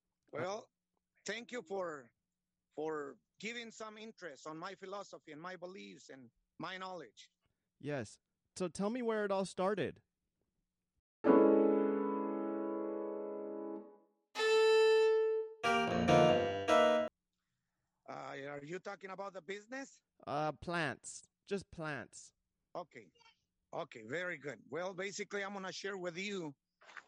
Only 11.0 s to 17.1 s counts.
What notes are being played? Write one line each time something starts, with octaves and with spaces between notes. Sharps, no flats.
G#3 B3 C#4 D4 E4 A4
A4
A#3 G4 A#4
A#1 F2
D3 F3 A#3 B3 D#4
G2
A#3 D#4 B4 E5